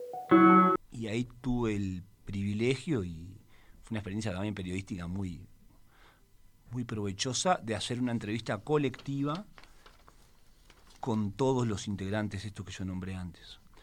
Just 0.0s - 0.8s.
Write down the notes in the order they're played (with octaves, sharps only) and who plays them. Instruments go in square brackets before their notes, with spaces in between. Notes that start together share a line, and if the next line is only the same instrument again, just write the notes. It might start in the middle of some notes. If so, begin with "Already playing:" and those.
Already playing: [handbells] B4
F#5
[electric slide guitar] F#3 [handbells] E4
[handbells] A5